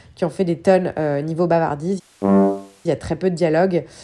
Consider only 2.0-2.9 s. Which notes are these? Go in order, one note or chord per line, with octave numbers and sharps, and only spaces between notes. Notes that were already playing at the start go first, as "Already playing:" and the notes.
G2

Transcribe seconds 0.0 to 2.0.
qui en fait des tonnes euh, niveau bavardise.